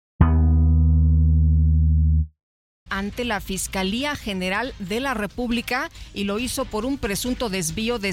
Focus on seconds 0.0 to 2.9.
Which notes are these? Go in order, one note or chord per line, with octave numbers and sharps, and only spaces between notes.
D#2 B3